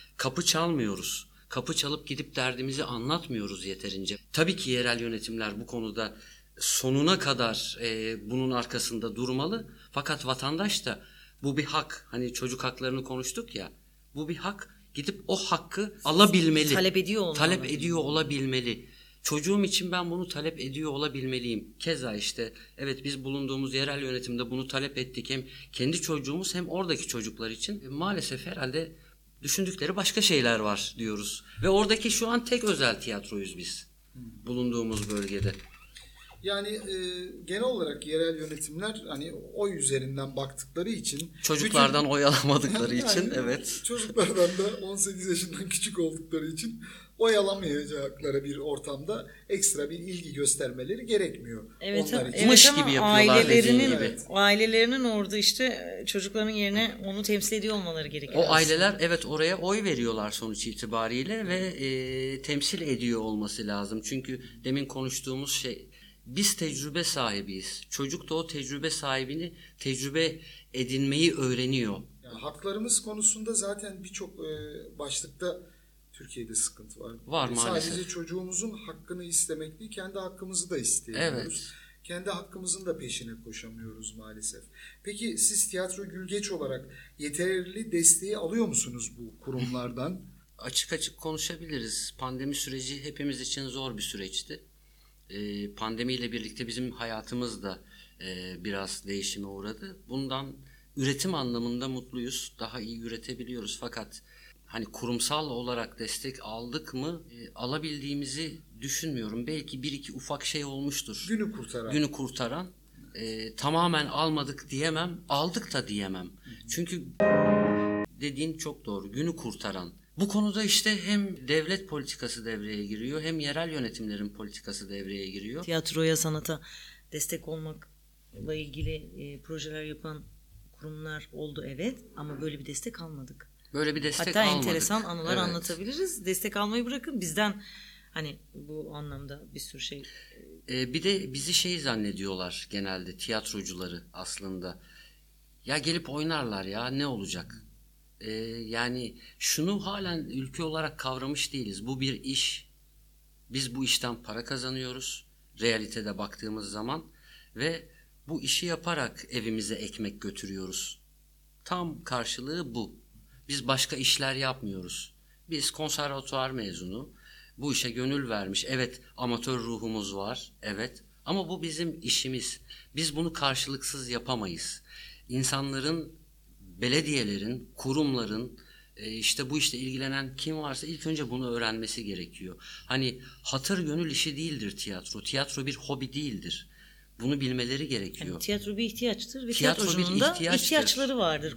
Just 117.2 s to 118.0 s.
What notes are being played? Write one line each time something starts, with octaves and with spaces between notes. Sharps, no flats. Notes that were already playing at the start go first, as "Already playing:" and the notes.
Already playing: F2 G3 G#3 C5 D#5
G1
G#3
G#2